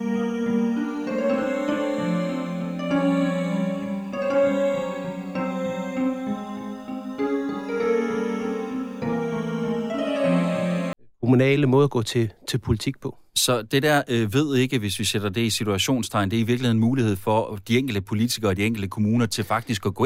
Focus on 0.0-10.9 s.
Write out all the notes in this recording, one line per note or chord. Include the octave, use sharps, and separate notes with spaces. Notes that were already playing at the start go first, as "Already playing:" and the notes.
Already playing: G3 A#3 A#4
B3
G3
D4
A3 C5
C#5
C4 C5
D4
A3 D4 D5
F3
C4
C4
D5
G3 C#4 C#5
C4
G3
G3
B3 C#5
C5
C#4 C#5
G3
F#3
F#3
F#3 C4 C5
F#3
C4
G#3
G#3
C4
C#4 G#4
G3 G#4
A#4
A#3 A4
G3
C4
C4
E3 A#3 A#4
A3
G#3
E5
C#4 D#5
D5
C#5
F3 C4 C5
F3